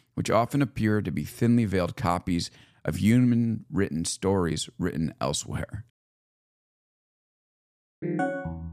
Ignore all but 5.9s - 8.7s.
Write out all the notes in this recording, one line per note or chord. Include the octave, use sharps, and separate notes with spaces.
D#3 F3 G3
C#4 C#5 F#5
E2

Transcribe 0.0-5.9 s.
which often appear to be thinly veiled copies of human written stories written elsewhere.